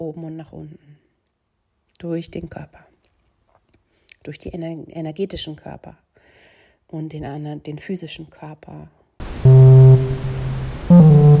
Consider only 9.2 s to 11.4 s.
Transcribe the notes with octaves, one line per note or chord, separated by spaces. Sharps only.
C3
F3
D#3
D3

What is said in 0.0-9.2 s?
oben und nach unten. Durch den Körper. Durch die energetischen Körper und den anderen, den physischen Körper